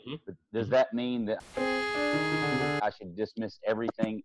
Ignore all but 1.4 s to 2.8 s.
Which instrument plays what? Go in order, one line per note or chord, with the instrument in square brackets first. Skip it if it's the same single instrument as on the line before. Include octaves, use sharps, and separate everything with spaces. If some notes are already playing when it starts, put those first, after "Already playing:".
[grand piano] C4 [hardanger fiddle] G#4
[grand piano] D4
D#3
D#3
D3
C3
D3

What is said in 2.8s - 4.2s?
I should dismiss everything